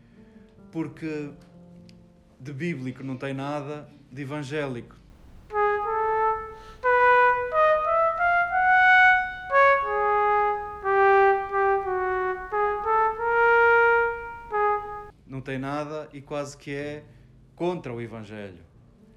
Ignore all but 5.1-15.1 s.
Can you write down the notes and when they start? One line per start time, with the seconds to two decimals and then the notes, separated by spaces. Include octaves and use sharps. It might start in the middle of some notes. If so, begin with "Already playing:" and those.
5.53 G#4
5.85 A4
6.85 B4
7.53 D#5
7.86 E5
8.19 F5
8.52 F#5
9.52 C#5
9.85 G#4
10.85 G4
11.52 G4
11.86 F#4
12.53 G#4
12.86 A4
13.19 A#4
14.52 G#4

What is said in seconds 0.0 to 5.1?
Porque de bíblico não tem nada, de evangélico